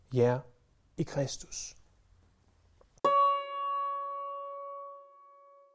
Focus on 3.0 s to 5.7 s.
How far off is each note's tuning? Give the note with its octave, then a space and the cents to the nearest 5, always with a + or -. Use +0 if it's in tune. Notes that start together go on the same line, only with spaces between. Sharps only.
C#5 +20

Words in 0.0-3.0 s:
jer i Kristus.